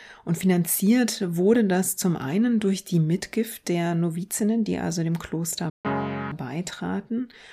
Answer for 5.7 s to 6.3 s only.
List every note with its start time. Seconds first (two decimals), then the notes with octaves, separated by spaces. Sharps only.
5.85 F#2 C#3 G#3